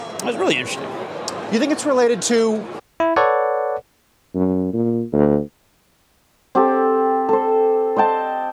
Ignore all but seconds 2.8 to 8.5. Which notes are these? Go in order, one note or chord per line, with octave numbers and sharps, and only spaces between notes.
E4
A4 B4 C#5 D5 F#5
F#2
A#2
D2
C4 G4 A4
A4 C5
C5 D#5 G5 A5